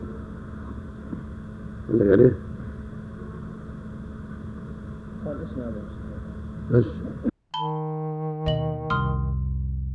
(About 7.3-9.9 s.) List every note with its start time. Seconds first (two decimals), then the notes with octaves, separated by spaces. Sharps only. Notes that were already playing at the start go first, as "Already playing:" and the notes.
7.54 D#3 A5 B5 G7
8.46 D#2 B2 D#5 F#7
8.90 C2 F2 C6 D#6 F6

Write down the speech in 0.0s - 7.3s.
عندك عليه؟ قال اسناد بس